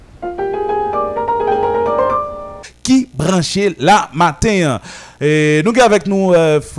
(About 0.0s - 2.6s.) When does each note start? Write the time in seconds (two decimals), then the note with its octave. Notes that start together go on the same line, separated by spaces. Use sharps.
0.22 F4 F5
0.38 G4 G5
0.53 G#4 G#5
0.69 G#4 G#5
0.93 D5 D6
1.16 A#4 A#5
1.28 A#4 A#5
1.40 G#4 G#5
1.47 G5
1.51 G#4 G#5
1.63 A#4 A#5
1.74 A#4 A#5
1.86 D5 D6
1.98 C5 C6
2.09 D5 D6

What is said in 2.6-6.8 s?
qui branché la matin. Et nous avec nous euh,